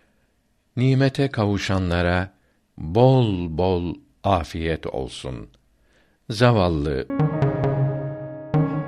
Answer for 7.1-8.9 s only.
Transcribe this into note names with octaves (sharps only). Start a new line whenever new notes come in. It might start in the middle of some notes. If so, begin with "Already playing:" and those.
Already playing: C#4
D#3
D#4
C#3
C#3
D#3 C#4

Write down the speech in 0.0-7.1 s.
Nimete kavuşanlara bol bol afiyet olsun. Zavallı,